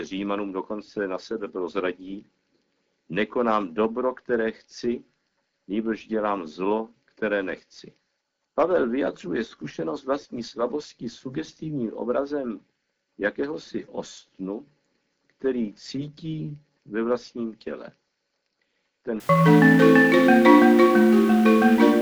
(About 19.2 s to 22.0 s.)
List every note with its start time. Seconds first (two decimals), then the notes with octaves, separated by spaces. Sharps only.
19.29 E3
19.46 A3 D4 A4
19.62 C4
19.79 E4 A4 C5
19.95 C4
20.12 F4 C5
20.28 A#3
20.45 D4 F4 C5
20.62 A#3
20.79 F4 C5
20.95 A3
21.12 E4 G4
21.29 A3
21.45 E4 A4 C5
21.62 A#3
21.78 D4 F4 A#4 D5